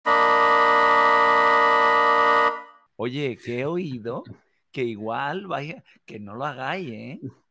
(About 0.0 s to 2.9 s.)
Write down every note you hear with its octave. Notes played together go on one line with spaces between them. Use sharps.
A#3 D4 D#5 B5